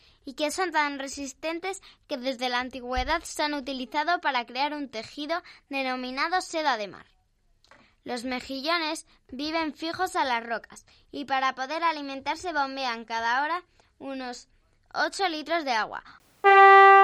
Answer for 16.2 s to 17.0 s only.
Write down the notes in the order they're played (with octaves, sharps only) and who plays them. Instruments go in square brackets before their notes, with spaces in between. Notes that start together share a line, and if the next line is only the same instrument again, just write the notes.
[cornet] G4